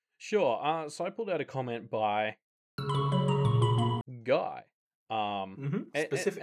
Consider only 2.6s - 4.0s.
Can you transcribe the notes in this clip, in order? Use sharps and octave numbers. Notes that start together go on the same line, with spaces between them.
C#3 E6
B5
C#3 C#6
F#3 B5
C#3 A#5
A#2 C#6
A#2 B5
A#3 B5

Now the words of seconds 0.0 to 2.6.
Sure. Uh, so I pulled out a comment by